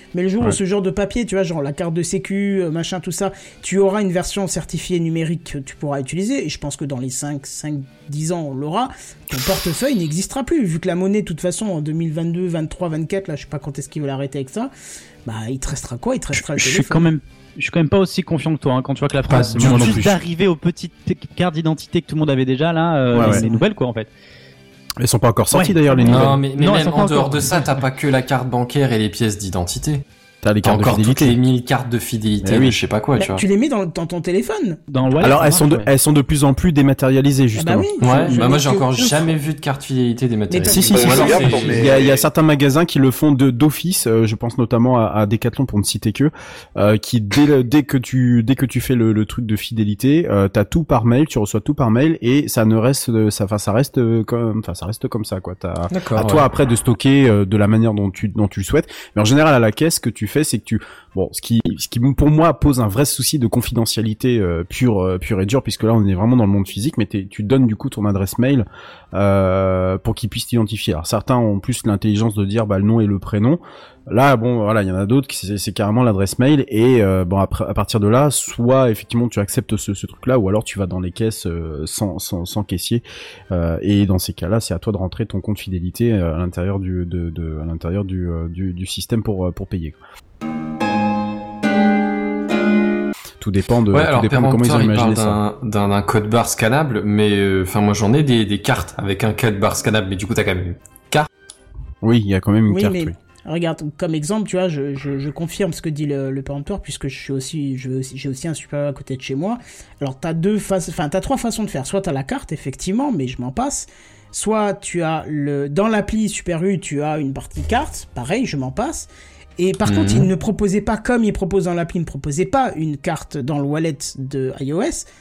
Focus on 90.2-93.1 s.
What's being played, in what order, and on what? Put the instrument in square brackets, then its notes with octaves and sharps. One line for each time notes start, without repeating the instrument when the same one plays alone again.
[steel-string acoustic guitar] D#2
G#2 C5 G#5
G#3 D4 G4 G#4
G#3 D4 F4 D#5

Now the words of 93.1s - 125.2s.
Tout dépend de Ouais, tout alors dépend de comment ils ont imaginé ça. d'un- code barre scannable, mais euh, enfin moi j'en ai des, des cartes avec un code barre scannable, mais du coup t'as quand même une Oui, il y a quand même une Oui, carte. mais oui. regarde, comme exemple, tu vois, je, je, je confirme ce que dit le, le péremptoire puisque je suis aussi, je vais aussi, j'ai aussi un supérieur à côté de chez moi. Alors, t'as deux façons, enfin, t'as trois façons de faire. Soit t'as la carte, effectivement, mais je m'en passe. Soit tu as le, dans l'appli Super U, tu as une partie carte. Pareil, je m'en passe. Et par Mhm. contre, il ne proposait pas, comme il propose dans l'appli, il ne proposait pas une carte dans le wallet de iOS,